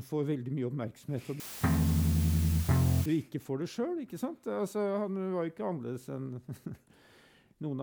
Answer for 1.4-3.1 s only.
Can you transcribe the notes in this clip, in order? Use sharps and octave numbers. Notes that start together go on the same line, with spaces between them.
E2 D#3 A3 C4
F2 C3